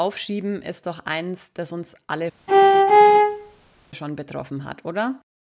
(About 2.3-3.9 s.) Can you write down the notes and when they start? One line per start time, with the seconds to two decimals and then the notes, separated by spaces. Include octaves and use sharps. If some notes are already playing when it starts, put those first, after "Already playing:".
2.50 G4
2.89 G#4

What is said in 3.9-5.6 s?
schon betroffen hat, oder?